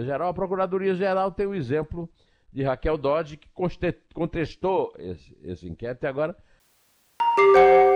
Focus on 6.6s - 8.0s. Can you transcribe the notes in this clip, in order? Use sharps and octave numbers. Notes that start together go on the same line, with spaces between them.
A#5
G4 D6 C7
C5 F#5 C#7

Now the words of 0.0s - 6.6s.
Geral, a Procuradoria Geral tem o exemplo de Raquel Dodge, que contestou esse, esse inquérito e agora